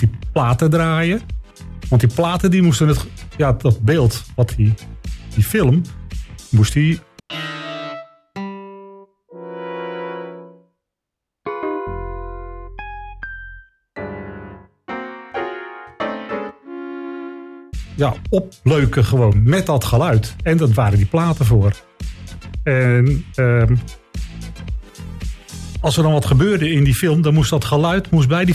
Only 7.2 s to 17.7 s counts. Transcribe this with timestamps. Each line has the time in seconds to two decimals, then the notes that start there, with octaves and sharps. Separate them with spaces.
7.31 D3 D#3 E4
7.63 E5
8.36 G3
9.32 F3 C#4 E4 F#4 A#4 B4
11.46 F4 G#4 B4
11.63 D#4 G4
11.87 F1
12.79 G#5
13.23 G6
13.96 D1 G2 G#3 D5 B6
14.88 A#3 C4 F#4
15.34 F4 F#4 G#4 A#4 C#5 G5
16.00 A3 C4 C#4 D#4 D5 D#5
16.29 G#3 B3 C#4 D4 A4
16.65 C#4 F4